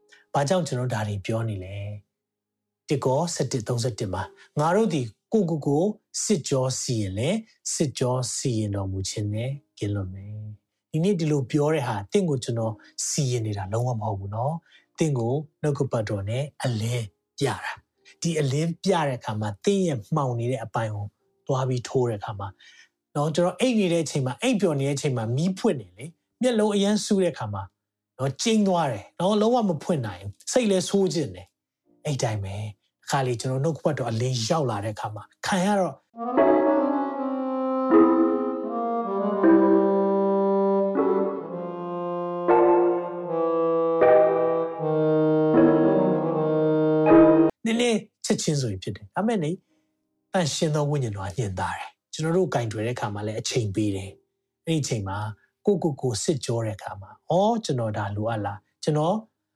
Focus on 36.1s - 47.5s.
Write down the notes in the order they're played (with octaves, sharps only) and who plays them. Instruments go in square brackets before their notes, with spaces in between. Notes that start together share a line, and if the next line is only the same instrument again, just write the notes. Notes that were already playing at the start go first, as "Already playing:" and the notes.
[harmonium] A#3
B3
C4
[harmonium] C#4 [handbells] D#4 F#4 A4 C#5 E5
[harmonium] D4
C4
C#4
C4
[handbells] B3 E4 G#4
[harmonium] A3
A#3
G3
G#3
G3
[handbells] E4 G4 C5
[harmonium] G3 [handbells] C#4 F#4 A4
[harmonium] E3
F3
[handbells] F4 A#4 D5 F#5 A5
[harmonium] E3
[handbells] G4 B4 D#5 G5
[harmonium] D#3
[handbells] B3 E4 A4 C#5
[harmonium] G3
F#3
F3
E3
D#3
[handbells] E4 G#4 C5 D#5 G#5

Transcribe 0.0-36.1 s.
ဘာကြောင့်ကျွန်တော်ဒါတွေပြောနေလဲတစ်ကော 7131မှာ ငါတို့ဒီကိုကိုကိုစစ်ကြောစီရင်လဲစစ်ကြောစီရင်တော်မူခြင်းနဲ့ကင်းလွတ်မယ်ဒီနေ့ဒီလိုပြောတဲ့ဟာတင့်ကိုကျွန်တော်စီရင်နေတာလုံးဝမဟုတ်ဘူးเนาะတင့်ကိုနှုတ်ကပတ်တော်နဲ့အလင်းပြတာဒီအလင်းပြတဲ့အခါမှာတင့်ရဲ့မှောင်နေတဲ့အပိုင်းကိုသွားပြီးထိုးတဲ့အခါမှာနော်ကျွန်တော်အိတ်နေတဲ့အချိန်မှာအိတ်ပျော်နေတဲ့အချိန်မှာမီးဖွင့်နေလေမျက်လုံးအရန်ဆူတဲ့အခါမှာနော်ကျင်းသွားတယ်နော်လုံးဝမဖွင့်နိုင်စိတ်လဲဆိုးခြင်းတယ်အဲ့တိုင်းပဲအခါလေးကျွန်တော်နှုတ်ခွက်တော့အလင်းရောက်လာတဲ့အခါမှာခံရတော့